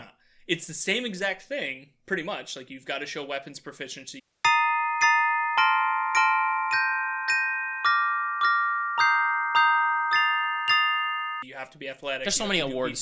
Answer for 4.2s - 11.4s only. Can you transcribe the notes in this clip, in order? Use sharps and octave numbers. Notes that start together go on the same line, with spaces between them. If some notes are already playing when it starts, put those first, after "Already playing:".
A#5 D#6 A6 C7 D#7
A#5 D#6 A6 C7 D#7
A5 C6 F6 A#6 D7
A5 C6 F6 A#6 D7
G6 A#6 D#7
G6 A#6 D#7
D6 F6 A#6
D6 F6 A#6
A#5 D#6 G6 C7
A#5 D#6 G6 C7
D#6 A6 C7 F7
D#6 A6 C7 F7